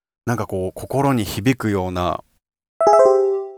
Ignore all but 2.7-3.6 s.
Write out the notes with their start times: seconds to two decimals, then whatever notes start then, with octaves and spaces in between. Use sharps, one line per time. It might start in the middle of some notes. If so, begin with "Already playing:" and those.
2.81 E5
2.87 G#4
2.93 E5
2.99 C5
3.05 G4